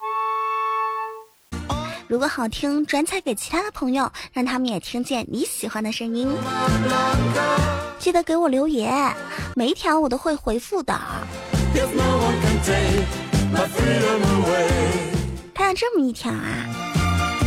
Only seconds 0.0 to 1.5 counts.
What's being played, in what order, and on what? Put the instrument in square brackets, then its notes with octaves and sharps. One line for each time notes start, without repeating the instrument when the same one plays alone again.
[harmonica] A4 A5 C#6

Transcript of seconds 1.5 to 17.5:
如果好听，转采给其他的朋友，让他们也听见你喜欢的声音。记得给我留言，每一条我都会回复的。那这么一条啊